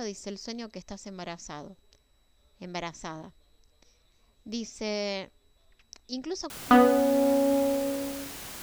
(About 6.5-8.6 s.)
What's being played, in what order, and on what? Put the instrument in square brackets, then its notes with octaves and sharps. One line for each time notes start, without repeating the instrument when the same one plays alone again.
[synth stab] B3 [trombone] C#4